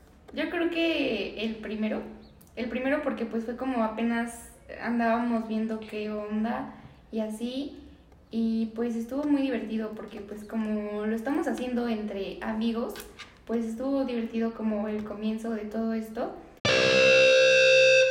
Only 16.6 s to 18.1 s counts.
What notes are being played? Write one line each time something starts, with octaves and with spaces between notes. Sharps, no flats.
C5 D5